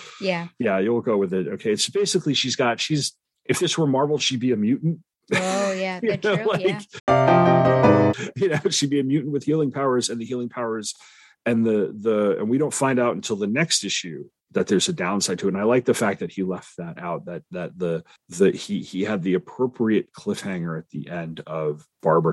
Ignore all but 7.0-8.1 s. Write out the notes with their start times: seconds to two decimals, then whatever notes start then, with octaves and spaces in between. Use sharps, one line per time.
7.08 C3 D5 F5
7.27 F3 D#5 G5
7.45 C3 D#5 G5
7.65 C3 C5 D#5
7.83 G#2 B4 D5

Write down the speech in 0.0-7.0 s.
Yeah. yeah you'll go with it okay it's basically she's got she's if this were marvel she'd be a mutant Oh, yeah. you know, true. like yeah.